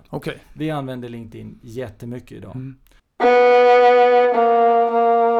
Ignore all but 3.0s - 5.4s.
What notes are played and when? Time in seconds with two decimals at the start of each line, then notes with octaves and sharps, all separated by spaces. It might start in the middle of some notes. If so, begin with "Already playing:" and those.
3.21 B3
4.35 A#3
4.92 A#3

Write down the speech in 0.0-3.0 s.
Okej. Vi använder LinkedIn jättemycket idag. Mm.